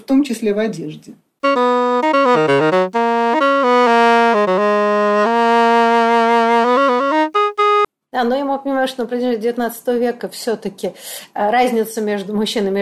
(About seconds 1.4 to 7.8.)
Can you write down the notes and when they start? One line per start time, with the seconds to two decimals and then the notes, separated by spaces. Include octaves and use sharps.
1.44 C#4
1.56 B3
2.03 D#4
2.14 C#4
2.25 B3
2.36 D#3
2.48 C#3
2.60 D#3
2.72 F#3
2.95 A#3
3.34 D#4
3.41 C#4
3.64 B3
3.87 A#3
4.34 G#3
4.47 F#3
4.58 G#3
5.26 A#3
6.65 B3
6.77 C#4
6.89 B3
7.00 C#4
7.12 D#4
7.35 G#4
7.59 G#4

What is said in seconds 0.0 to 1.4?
в том числе в одежде.